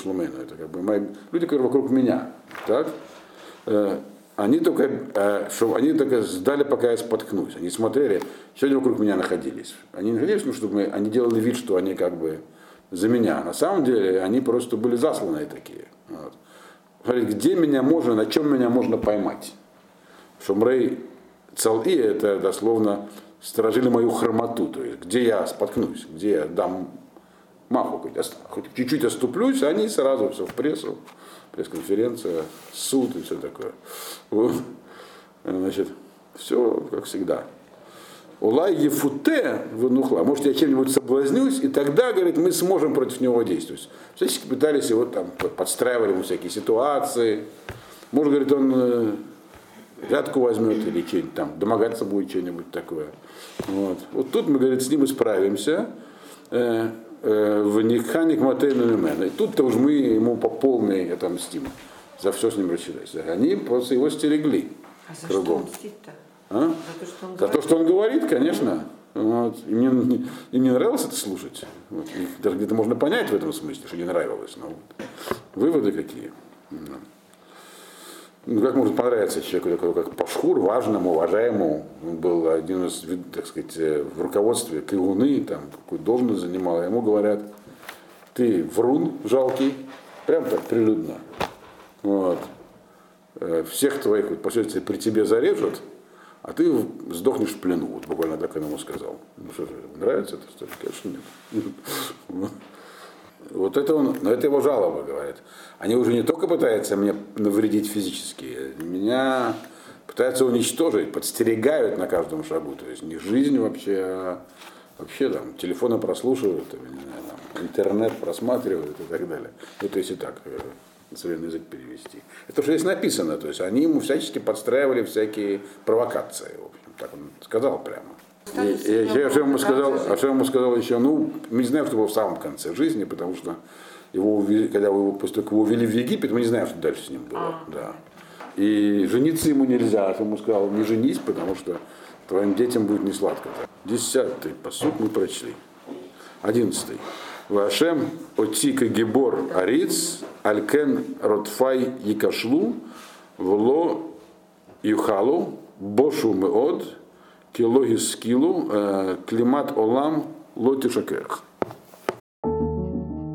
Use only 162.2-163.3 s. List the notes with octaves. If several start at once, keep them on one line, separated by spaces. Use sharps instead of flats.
D#2 A4
D#2
F#3
D#2
D#3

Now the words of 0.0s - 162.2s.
шлуми, ну, это как бы мои, люди, которые вокруг меня. Так? Они только, э, что, они только сдали, пока я споткнусь. Они смотрели, сегодня вокруг меня находились. Они находились, ну, чтобы мы, они делали вид, что они как бы за меня. На самом деле они просто были засланные такие. Вот. Смотрите, где меня можно, на чем меня можно поймать? Шумрей Цал'i это дословно сторожили мою хромоту, то есть где я споткнусь, где я дам маху, хоть чуть-чуть оступлюсь, они сразу все в прессу, пресс-конференция, суд и все такое. Вот. Значит, все как всегда. Улай Ефуте вынухла, может я чем-нибудь соблазнюсь, и тогда, говорит, мы сможем против него действовать. Всячески пытались его там, подстраивали ему всякие ситуации. Может, говорит, он рядку э, возьмет или что-нибудь там, домогаться будет что-нибудь такое. Вот. вот тут мы, говорит, с ним исправимся. Э, э, в Никханик Матейну И тут-то уж мы ему по полной отомстим. За все с ним рассчитались. Они просто его стерегли. А за кругом. что мстить-то? А? За, то, что он За говорит. то, что он говорит, конечно. Вот. И мне, и мне нравилось это слушать. Вот. И даже где-то можно понять в этом смысле, что не нравилось. Но вот. выводы какие. Ну, как может понравиться человеку такой, как Пашхур, важному, уважаемому. Он был один из, так сказать, э, в руководстве Кигуны, там, какую должность занимал. А ему говорят, ты врун жалкий, прям так прилюдно. Вот. Э, всех твоих вот, последствий при тебе зарежут, а ты сдохнешь в плену. Вот буквально так он ему сказал. Ну что же, нравится это? Что Конечно, нет. Вот это он, но это его жалоба, говорит. Они уже не только пытаются мне навредить физически, меня пытаются уничтожить, подстерегают на каждом шагу. То есть не жизнь вообще, а вообще там телефоны прослушивают, не знаю, там, интернет просматривают и так далее. Ну, то есть и так, э, на современный язык перевести. Это уже здесь написано, то есть они ему всячески подстраивали всякие провокации, в общем, так он сказал прямо. Я что ему сказал, а что ему сказал еще, ну, мы не знаем, что было в самом конце жизни, потому что его когда его, после того, как его увели в Египет, мы не знаем, что дальше с ним было. А. Да. И жениться ему нельзя, а ему сказал, не женись, потому что твоим детям будет не сладко. Десятый посуд мы прочли. Одиннадцатый. Вашем отика гибор ариц алькен ротфай якашлу вло юхалу бошу меод килоги скилу э, климат олам лоти шакех.